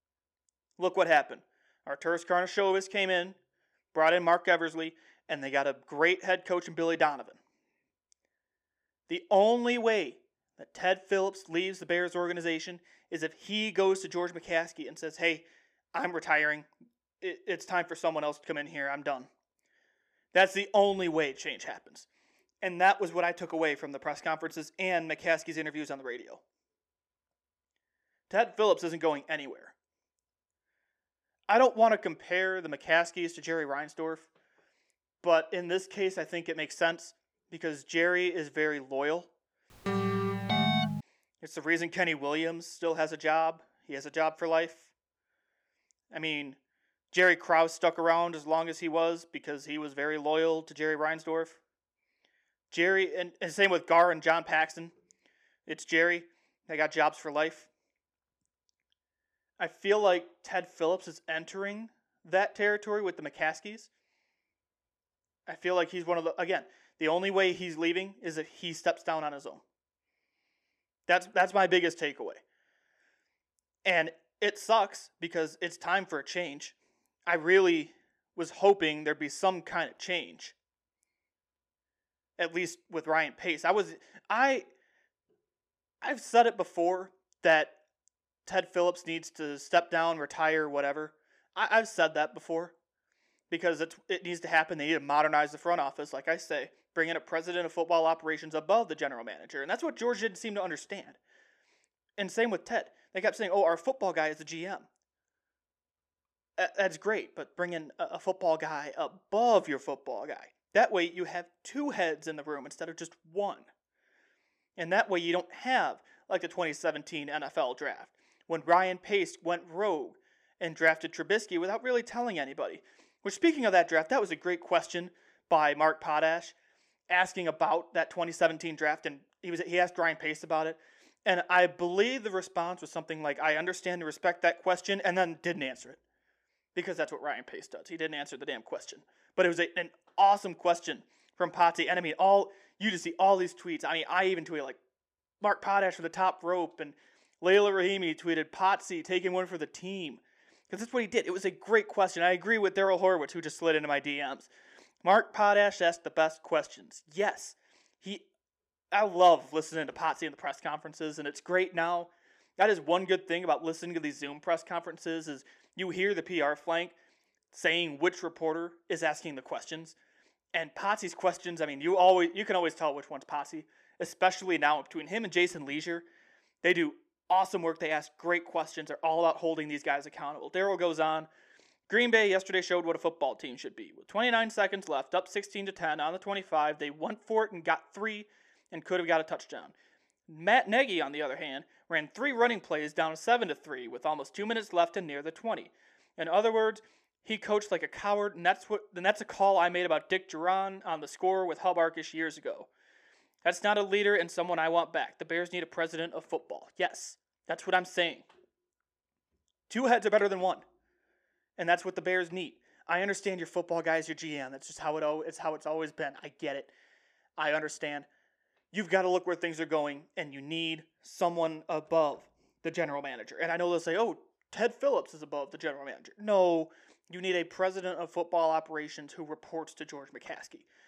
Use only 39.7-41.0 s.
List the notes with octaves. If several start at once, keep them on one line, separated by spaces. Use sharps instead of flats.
A2 F#3 G3 G4
D#3 G#3 A3 F#5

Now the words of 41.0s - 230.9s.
It's the reason Kenny Williams still has a job. He has a job for life. I mean, Jerry Krause stuck around as long as he was because he was very loyal to Jerry Reinsdorf. Jerry, and, and same with Gar and John Paxson. It's Jerry. They got jobs for life. I feel like Ted Phillips is entering that territory with the McCaskeys. I feel like he's one of the, again, the only way he's leaving is if he steps down on his own. That's, that's my biggest takeaway. And it sucks because it's time for a change. I really was hoping there'd be some kind of change. At least with Ryan Pace. I was I I've said it before that Ted Phillips needs to step down, retire, whatever. I, have said that before because it, it needs to happen. They need to modernize the front office, like I say, bring in a president of football operations above the general manager. And that's what George didn't seem to understand. And same with Ted. They kept saying, oh, our football guy is the GM that's great, but bring in a football guy above your football guy. That way you have two heads in the room instead of just one. And that way you don't have like the 2017 NFL draft when Ryan Pace went rogue and drafted Trubisky without really telling anybody. Which, speaking of that draft, that was a great question by Mark Potash asking about that 2017 draft, and he was he asked Ryan Pace about it, and I believe the response was something like, "I understand and respect that question," and then didn't answer it because that's what Ryan Pace does. He didn't answer the damn question, but it was a, an awesome question from Potsy. And I mean, all you just see all these tweets. I mean, I even tweeted like Mark Potash for the top rope, and Leila Rahimi tweeted Potsy taking one for the team because that's what he did. It was a great question. I agree with Daryl Horowitz who just slid into my DMs. Mark Potash asked the best questions. Yes, he. I love listening to Potsy in the press conferences, and it's great now That is one good thing about listening to these Zoom press conferences is you hear the PR flank saying which reporter is asking the questions. And Potsy's questions, I mean, you always you can always tell which one's Potsy, especially now between him and Jason Lieser. They do awesome work. They ask great questions. They're all about holding these guys accountable. Daryl goes on. Green Bay yesterday showed what a football team should be. With 29 seconds left, up 16 to 10 on the 25, they went for it and got three and could have got a touchdown. Matt Nagy, on the other hand, ran three running plays down 7 to 3 with almost two minutes left and near the 20. In other words, he coached like a coward, and that's what and that's a call I made about Dick Jauron on the score with Hub Arkish years ago. That's not a leader and someone I want back. The Bears need a president of football. Yes, that's what I'm saying. Two heads are better than one, and that's what the Bears need. I understand your football guys, your GM. That's just how it it's how it's always been. I get it. I understand. You've got to look where things are going, and you need someone above the general manager. And I know they'll say, "Oh, Ted Phillips is above the general manager." No, you need a president of football operations who reports to George McCaskey.